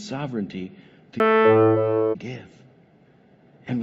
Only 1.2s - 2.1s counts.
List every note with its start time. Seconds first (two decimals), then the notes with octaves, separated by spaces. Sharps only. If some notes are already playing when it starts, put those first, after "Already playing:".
Already playing: A3
1.45 A2
1.77 A2